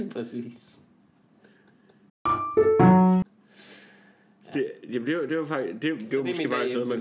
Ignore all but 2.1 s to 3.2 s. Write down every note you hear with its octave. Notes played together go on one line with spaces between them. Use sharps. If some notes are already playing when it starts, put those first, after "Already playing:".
D6
A4
F#3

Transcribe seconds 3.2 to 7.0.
Det, jamen det, var, det var faktisk, det, det var det måske faktisk noget, man